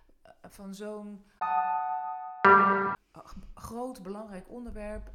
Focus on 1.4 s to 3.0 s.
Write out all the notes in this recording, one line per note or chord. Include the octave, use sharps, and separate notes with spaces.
F#5 A5 D#6
G3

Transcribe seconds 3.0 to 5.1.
eh, groot, belangrijk onderwerp.